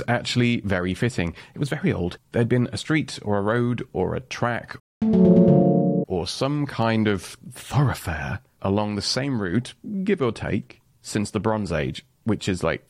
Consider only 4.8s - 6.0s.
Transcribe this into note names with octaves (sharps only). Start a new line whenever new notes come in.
A3
F#3
F3
A#3
D3